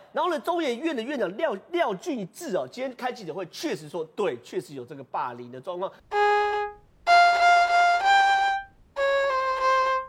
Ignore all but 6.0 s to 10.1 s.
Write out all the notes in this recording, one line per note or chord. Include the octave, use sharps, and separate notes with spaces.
G#4
F5
F5
F5
G5
C#5
C5
C5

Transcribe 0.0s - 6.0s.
然后呢，中研院的院长廖廖俊志哦，今天开记者会确实说，对，确实有这个霸凌的状况。